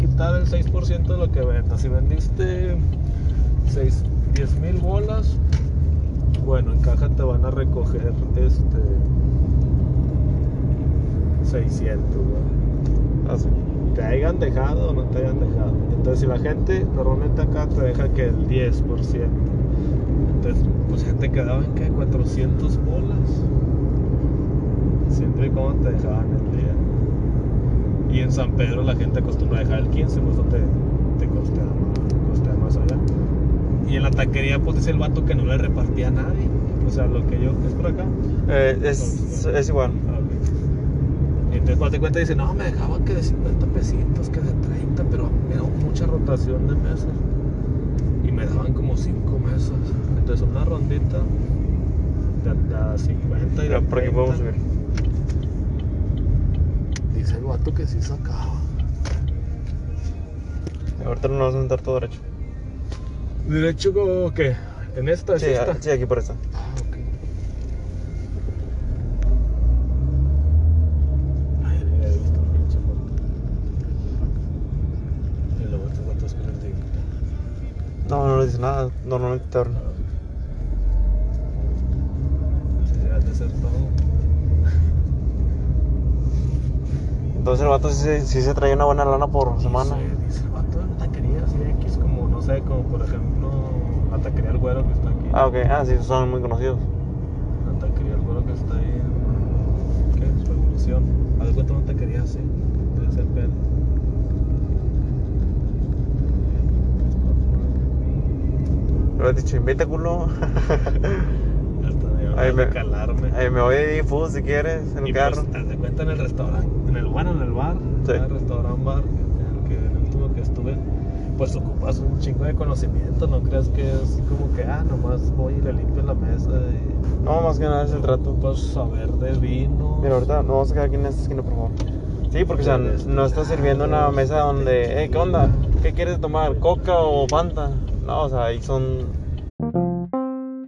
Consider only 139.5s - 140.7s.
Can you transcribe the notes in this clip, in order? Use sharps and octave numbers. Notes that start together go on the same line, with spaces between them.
D#2 A#3
C2 F3
C4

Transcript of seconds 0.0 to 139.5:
quitar el 6% de lo que vendas. Si vendiste 6, 10 mil bolas, bueno, en caja te van a recoger este 600, ¿no? así. te hayan dejado o no te hayan dejado. Entonces, si la gente normalmente acá te deja que el 10%, pues ya te quedaban que 400 bolas. Siempre y cuando te dejaban el día. Y en San Pedro la gente acostumbra a dejar el 15, pues eso te, te costea, más- costea más allá. Y en la taquería, pues es el vato que no le repartía a nadie. O sea, lo que yo. ¿Es por acá? Eh, es, es igual. Ah, entonces, cuando te cuenta, dice, no, me dejaba que de 50 pesitos, que de 30, pero me daba mucha rotación de mesas. Y me daban como 5 mesas. Entonces, una rondita de, a 50 y de por aquí 30. podemos subir. Dice el vato que sí sacaba. Ahorita nos vamos a sentar todo derecho. ¿Derecho o qué? ¿En esta? ¿Es Sí, esta? ah, sí, aquí por esta. Ah, ok. Ay, ni había visto un pinche montón. Y luego estos vatos que les digo. No, no le dice nada. Normalmente te abren. Sí, debe de ser todo. Entonces el vato sí, se- sí se traía una buena lana por semana. Dice, dice el vato de la taquería así X, como no sé, como por ejemplo la taquería El Güero que está aquí. Ah, ok. Ah, sí, son muy conocidos. La taquería El Güero que está ahí en. ¿Qué es? Revolución. Haz de cuenta una taquería así. Debe ser pedo. Pero he dicho, invita culo. Ahí me- calarme. Ahí me voy a ir food si quieres, en el Y carro. pues, haz de cuenta en el restaurante, en el bueno, en el bar, Sí. en el restaurante bar, en el que en el último que estuve, pues ocupas un chingo de conocimiento, no creas que es como que, ah, nomás voy y le limpio la mesa y No, más que nada es el trato. ocupas saber de vino. Mira, ahorita nos vamos a quedar aquí en esta esquina, por favor. Sí, porque o sea, no estás sirviendo una mesa donde, hey, ¿qué onda? ¿Qué quieres tomar? ¿Coca o Fanta? No, o sea, ahí son